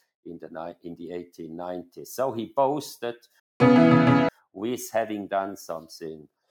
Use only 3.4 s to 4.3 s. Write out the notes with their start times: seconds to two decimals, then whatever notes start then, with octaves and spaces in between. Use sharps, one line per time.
3.60 C#3 B3
3.76 E3
3.91 C#3
4.07 C#3